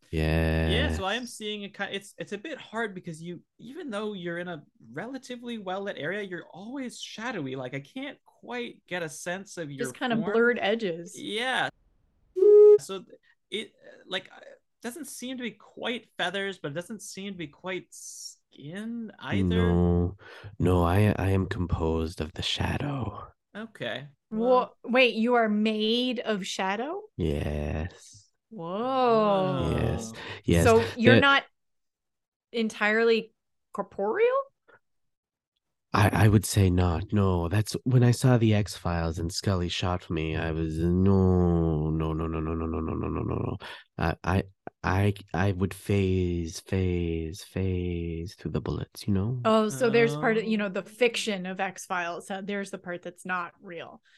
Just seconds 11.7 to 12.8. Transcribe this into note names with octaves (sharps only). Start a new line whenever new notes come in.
F#4
G#4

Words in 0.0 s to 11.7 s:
yeah. Yeah, so I am seeing a kind it's it's a bit hard because you even though you're in a relatively well lit area, you're always shadowy. Like I can't quite get a sense of your just kind of blurred edges Yeah,